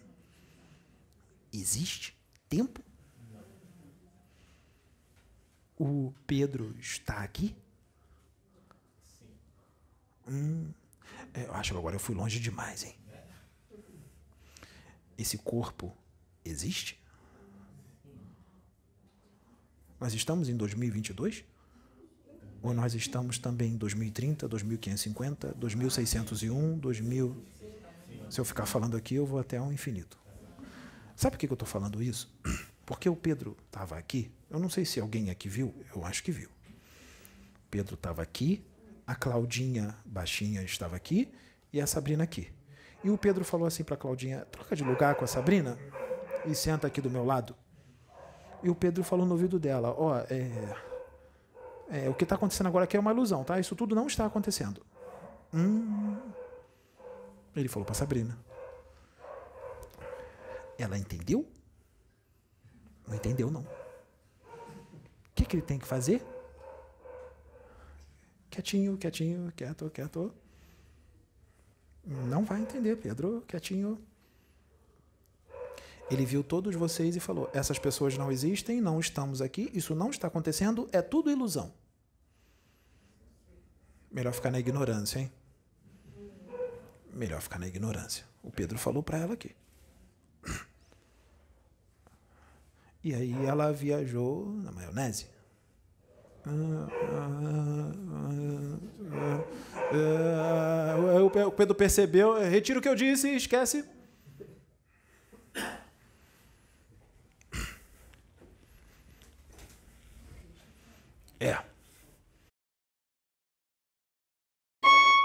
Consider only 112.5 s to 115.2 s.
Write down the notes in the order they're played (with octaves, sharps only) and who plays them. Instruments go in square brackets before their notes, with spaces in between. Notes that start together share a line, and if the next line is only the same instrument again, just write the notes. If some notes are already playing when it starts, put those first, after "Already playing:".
[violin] C#6